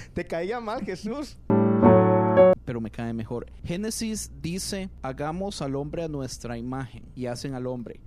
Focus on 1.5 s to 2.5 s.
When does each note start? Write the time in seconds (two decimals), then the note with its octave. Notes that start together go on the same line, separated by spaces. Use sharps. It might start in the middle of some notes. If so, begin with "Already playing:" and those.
Already playing: A2 G3 D4
1.83 A2 F#3 A3
2.37 F#3 C#5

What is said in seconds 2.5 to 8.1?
pero me cae mejor. Génesis dice, hagamos al hombre a nuestra imagen y hacen al hombre.